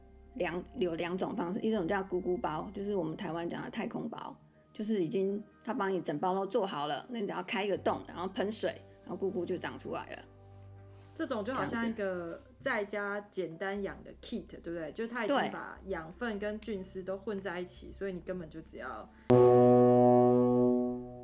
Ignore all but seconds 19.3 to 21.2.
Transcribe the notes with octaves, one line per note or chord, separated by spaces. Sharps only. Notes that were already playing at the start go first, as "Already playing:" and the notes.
Already playing: B2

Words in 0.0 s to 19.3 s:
两有两种方式，一种叫咕咕包，就是我们台湾讲的太空包。就是已经他帮你整包都做好了，那你只要开一个洞，然后喷水，然后菇菇就长出来了。这种就好像一个在家简单养的 kit，对不对？就它已经把养分跟菌丝都混在一起，所以你根本就只要